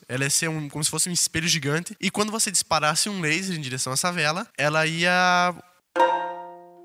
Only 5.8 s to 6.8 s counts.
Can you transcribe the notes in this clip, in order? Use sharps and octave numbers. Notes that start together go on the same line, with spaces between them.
F3 A#5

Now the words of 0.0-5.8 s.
Ela ia ser um, como se fosse um espelho gigante. E quando você disparasse um laser em direção a essa vela, ela ia